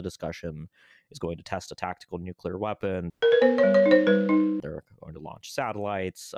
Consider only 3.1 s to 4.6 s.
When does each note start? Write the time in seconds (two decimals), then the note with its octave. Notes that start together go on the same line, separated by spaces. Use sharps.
3.22 A#4
3.32 B4
3.42 B3 C5
3.58 C#5
3.63 G3
3.74 C#5
3.86 D#4
3.91 C5
4.07 G3 B4
4.29 D#4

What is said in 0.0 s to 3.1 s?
discussion, is going to test a tactical nuclear weapon.